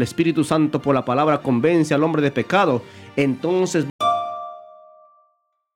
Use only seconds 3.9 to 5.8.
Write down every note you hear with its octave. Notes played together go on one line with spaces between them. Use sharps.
D#5 F5 D6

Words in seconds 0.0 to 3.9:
el Espíritu Santo por la palabra convence al hombre de pecado, entonces